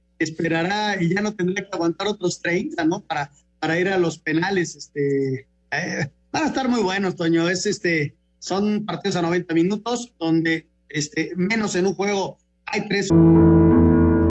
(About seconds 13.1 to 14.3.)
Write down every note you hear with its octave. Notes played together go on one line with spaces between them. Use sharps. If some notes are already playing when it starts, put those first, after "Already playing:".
Already playing: F1 E3
F1
E2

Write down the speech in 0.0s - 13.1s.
esperará y ya no tendrá que aguantar otros 30, ¿no? Para, para ir a los penales. Este, eh, van a estar muy buenos, Toño. Es este, son partidos a 90 minutos donde este, menos en un juego hay tres